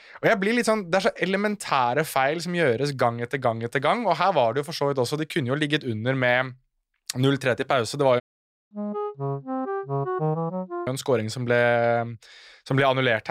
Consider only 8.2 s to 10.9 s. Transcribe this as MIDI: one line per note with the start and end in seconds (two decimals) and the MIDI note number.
8.74 8.91 56
8.93 9.08 68
9.17 9.35 49
9.43 9.65 60
9.66 9.81 67
9.86 10.05 49
10.05 10.18 66
10.20 10.32 51
10.35 10.46 52
10.51 10.62 54
10.69 10.84 65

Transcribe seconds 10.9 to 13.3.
jo en scoring som ble, som ble annullert